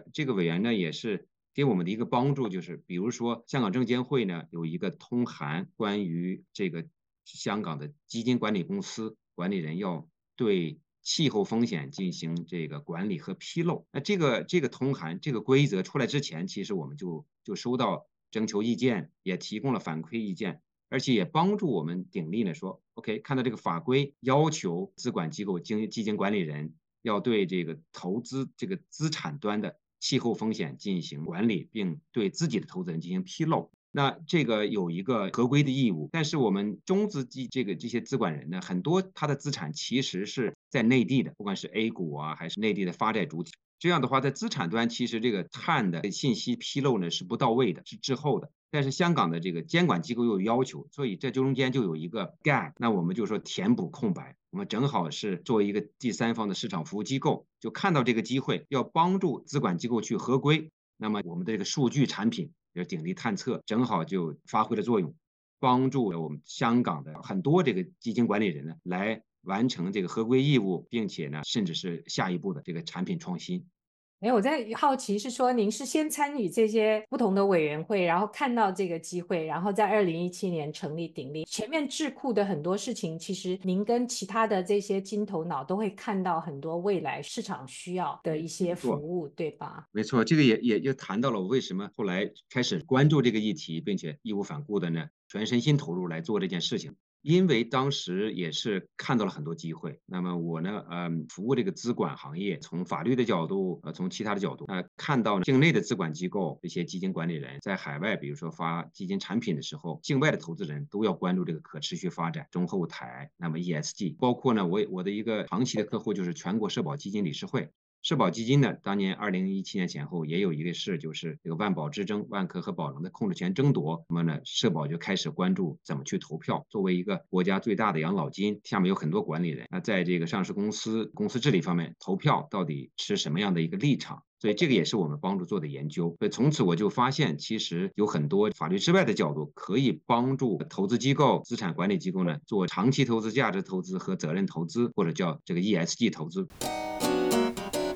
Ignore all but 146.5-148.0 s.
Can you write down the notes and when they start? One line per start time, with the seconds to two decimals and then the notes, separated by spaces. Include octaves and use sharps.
146.61 G2 D#4 F#5
147.00 F3 B3 C#4 D4 F#4
147.31 F#3 G#3 A#3 F#4 E5
147.57 F2 G3 G#3
147.73 C#3 F#3 C4 D4 E4